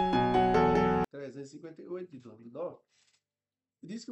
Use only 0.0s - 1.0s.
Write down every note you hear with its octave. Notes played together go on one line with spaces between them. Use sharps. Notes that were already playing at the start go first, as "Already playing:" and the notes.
Already playing: F#3 G#5
B2 G#5
F#3 F#5
E2 A4
F#3 A4